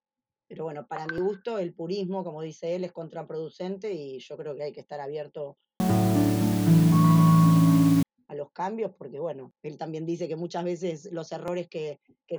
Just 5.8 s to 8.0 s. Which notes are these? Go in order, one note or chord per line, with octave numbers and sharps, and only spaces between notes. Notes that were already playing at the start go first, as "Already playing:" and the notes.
Already playing: F#3 A3 E4
A2
D4
A3
E3
A2 C#6
B5
D4 C#6
C#4
A3